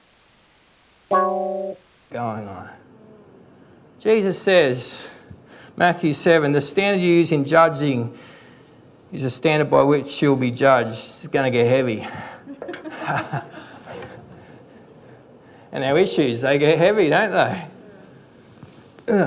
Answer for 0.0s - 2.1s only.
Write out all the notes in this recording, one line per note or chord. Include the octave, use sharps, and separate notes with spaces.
G3 F#4 C#5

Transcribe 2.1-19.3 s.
going on. Jesus says, Matthew 7, the standard you use in judging is a standard by which she'll be judged. It's going to get heavy. and our issues, they get heavy, don't they? Ugh,